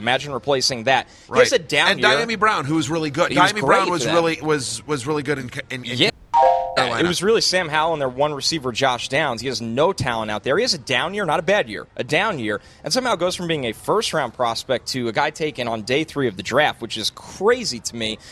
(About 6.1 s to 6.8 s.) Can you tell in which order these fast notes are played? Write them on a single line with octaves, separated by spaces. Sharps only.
A#5 G5 E5 C5 F5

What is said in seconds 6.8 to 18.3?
Carolina. it was really Sam Howell and their one receiver, Josh Downs. He has no talent out there. He has a down year, not a bad year, a down year, and somehow goes from being a first round prospect to a guy taken on day three of the draft, which is crazy to me.